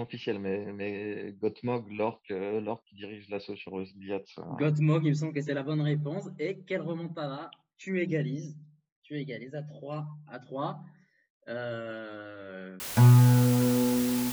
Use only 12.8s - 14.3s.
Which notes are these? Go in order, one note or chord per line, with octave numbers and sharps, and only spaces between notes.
B2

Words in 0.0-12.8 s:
officiel, mais mais Gottmog, l'orque, euh, l'orque qui dirige l'assaut sur Osgiliath. euh, Gottmog, il me semble que c'est la bonne réponse. Et quelle remontada Tu égalises. Tu égalises à 3 à 3. Euh,